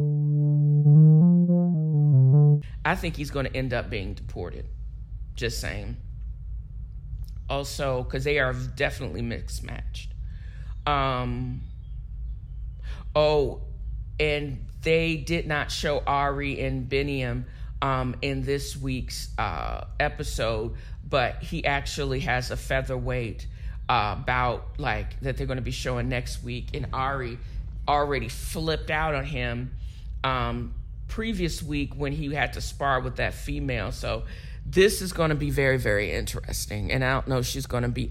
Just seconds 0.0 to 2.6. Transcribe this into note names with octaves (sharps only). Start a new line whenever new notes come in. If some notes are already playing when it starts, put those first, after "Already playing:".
Already playing: D3
D3
D#3
F3
F3
D#3
D3
C3
D3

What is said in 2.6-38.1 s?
I think he's going to end up being deported. Just saying. Also, because they are definitely mixed matched. Um, oh, and they did not show Ari and Biniyam um, in this week's uh, episode, but he actually has a featherweight uh, bout like that they're going to be showing next week. And Ari already flipped out on him um, previous week when he had to spar with that female. So this is going to be very, very interesting. And I don't know if she's going to be